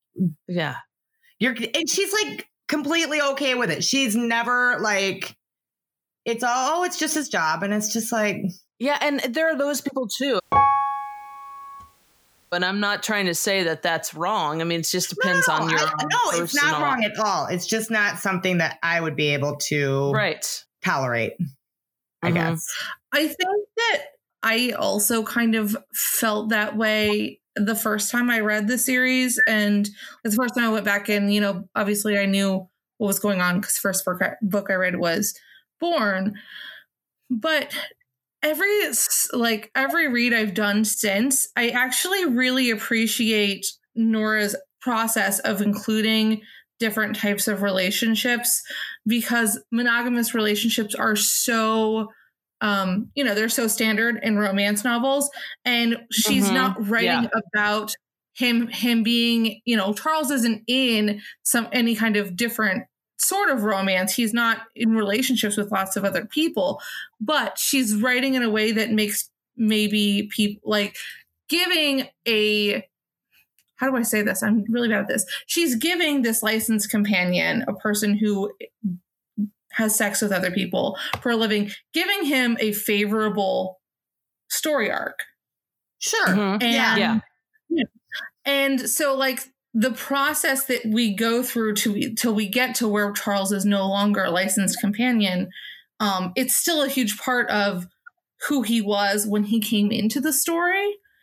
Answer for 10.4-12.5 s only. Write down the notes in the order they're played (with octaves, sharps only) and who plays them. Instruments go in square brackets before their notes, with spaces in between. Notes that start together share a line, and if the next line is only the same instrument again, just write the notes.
[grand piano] G#5 C#6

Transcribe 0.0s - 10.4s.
yeah, You're and she's like completely okay with it. She's never like it's all oh, it's just his job, and it's just like yeah, and there are those people too.